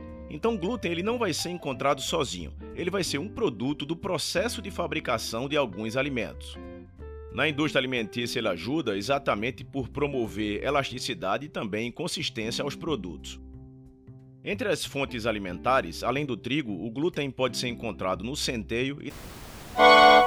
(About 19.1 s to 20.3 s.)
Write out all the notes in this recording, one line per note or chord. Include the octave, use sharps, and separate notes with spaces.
A3 D4 B4 F#5 C6 C#6